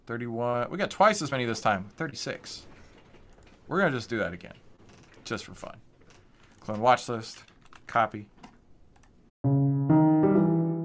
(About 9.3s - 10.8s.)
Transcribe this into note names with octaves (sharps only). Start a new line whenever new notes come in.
C#3
D#3
G3
E3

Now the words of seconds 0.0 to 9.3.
31. We got twice as many this time. 36. We're gonna just do that again, just for fun. Clone watch list, copy,